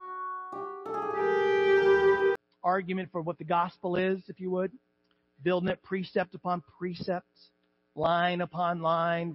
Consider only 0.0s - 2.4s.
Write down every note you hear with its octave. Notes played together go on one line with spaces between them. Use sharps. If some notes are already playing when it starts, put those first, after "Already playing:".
Already playing: F#4
G4
A4
G#4
G4
G#4
G4 A#4
A#4
B4
B4
A#4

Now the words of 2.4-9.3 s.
argument for what the gospel is, if you would, building it precept upon precept, line upon line.